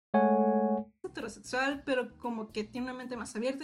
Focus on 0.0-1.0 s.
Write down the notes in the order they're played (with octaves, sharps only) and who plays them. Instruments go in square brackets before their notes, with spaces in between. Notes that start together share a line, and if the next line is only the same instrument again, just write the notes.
[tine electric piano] G#3 A3 A4 C#5 F#5 G#5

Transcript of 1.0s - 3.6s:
heterosexual, pero como que tiene una mente más abierta